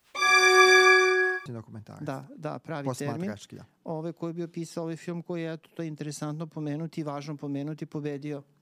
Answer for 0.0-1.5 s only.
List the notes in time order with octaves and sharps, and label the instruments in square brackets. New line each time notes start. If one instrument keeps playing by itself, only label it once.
[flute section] F#4 G#6 [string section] D6